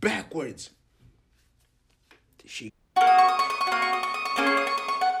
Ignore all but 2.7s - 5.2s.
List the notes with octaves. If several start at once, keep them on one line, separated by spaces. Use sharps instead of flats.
A#3 F#4 C#6
D#6
C#6
D#6
C#6
D#6
C#6
A#3 F#4 D#6
C#6
D#6
C#6
D#6
C#6
A#3 C#4 G#4 D#6
C#6
D#6
C#6
D#6
C#6
F#5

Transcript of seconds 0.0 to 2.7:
backwards. She